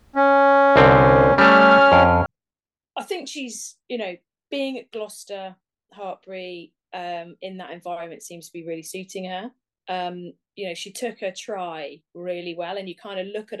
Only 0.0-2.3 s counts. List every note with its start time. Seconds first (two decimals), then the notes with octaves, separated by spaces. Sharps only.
0.16 C#4
0.76 C2 D3 C4
1.38 G3 A3 C#4 F6
1.92 F2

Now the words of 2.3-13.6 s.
I think she's, you know, being at Gloucester, Hartpury, um, in that environment seems to be really suiting her. Um, you know, she took her try really well, and you kind of look at